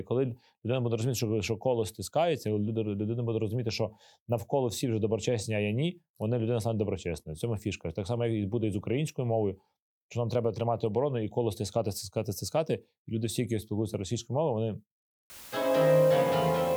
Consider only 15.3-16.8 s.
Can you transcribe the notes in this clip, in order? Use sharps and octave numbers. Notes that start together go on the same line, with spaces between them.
C#4 D#4 E4 G#4 C5
D#3 G3 C4 A#4
C#3 F3 A#3 B3 C#4
E2 A3 A#3 F4 F5 B5
G3 C4